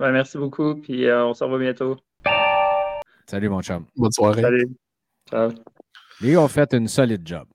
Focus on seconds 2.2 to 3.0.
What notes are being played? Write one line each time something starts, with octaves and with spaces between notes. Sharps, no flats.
D5 G5 A5 A#5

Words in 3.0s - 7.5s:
Salut, mon chum. Bonne soirée. Salut. Ciao. Les gars ont fait une solide job.